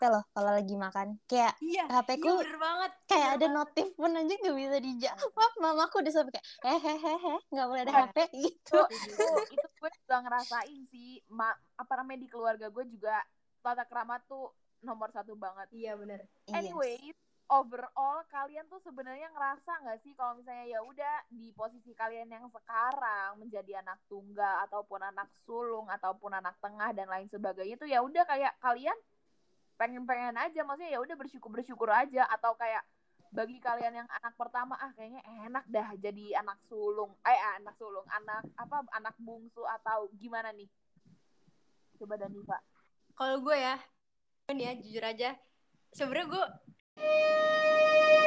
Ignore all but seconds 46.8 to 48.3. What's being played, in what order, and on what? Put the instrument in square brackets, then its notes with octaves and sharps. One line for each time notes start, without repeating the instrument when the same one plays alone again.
[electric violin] D#5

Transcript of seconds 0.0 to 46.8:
loh kalau lagi makan. Kayak Iya. HP ku Iya bener banget. kayak Bener ada banget. notif pun aja nggak bisa dijawab. Mamaku udah sampai kayak hehehe nggak boleh ada. HP gitu. itu itu itu gue juga ngerasain sih ma apa namanya di keluarga gue juga tata krama tuh nomor satu banget Iya bener. Iya. anyway overall kalian tuh sebenarnya ngerasa nggak sih kalau misalnya ya udah di posisi kalian yang sekarang menjadi anak tunggal ataupun anak sulung ataupun anak tengah dan lain sebagainya tuh ya udah kayak kalian pengen-pengen aja maksudnya ya udah bersyukur bersyukur aja atau kayak bagi kalian yang anak pertama ah kayaknya enak dah jadi anak sulung eh anak sulung anak apa anak bungsu atau gimana nih coba Daniva Kalau gue ya, nih ya jujur aja, sebenarnya gue